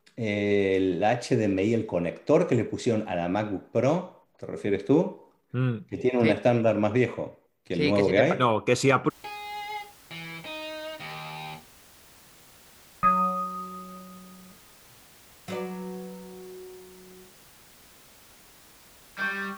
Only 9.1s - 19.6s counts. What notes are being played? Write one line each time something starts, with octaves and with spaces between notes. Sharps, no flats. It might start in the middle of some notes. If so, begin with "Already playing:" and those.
G#4
E3
D#4
D#2
F#3 D#6
F#3 B4 D5
G3 C#6 G6